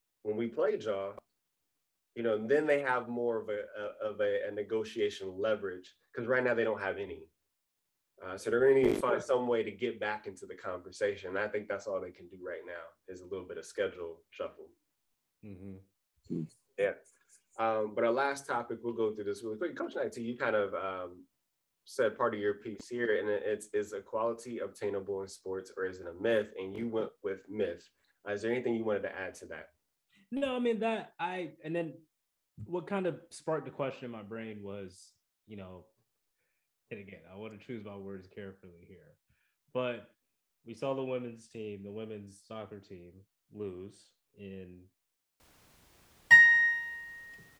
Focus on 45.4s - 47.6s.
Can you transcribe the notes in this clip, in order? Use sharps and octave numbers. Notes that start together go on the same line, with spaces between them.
A#5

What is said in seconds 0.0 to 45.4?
when we played y'all. You know, then they have more of a, a of a, a negotiation leverage because right now they don't have any. Uh, so they're going to need to find some way to get back into the conversation. I think that's all they can do right now is a little bit of schedule shuffle. Mm-hmm. Yeah. Um, but our last topic, we'll go through this really quick. Coach Knight, you kind of um, said part of your piece here, and it's is equality obtainable in sports or is it a myth? And you went with myth. Uh, is there anything you wanted to add to that? No, I mean that I and then what kind of sparked the question in my brain was, you know, and again, I want to choose my words carefully here, but we saw the women's team, the women's soccer team, lose in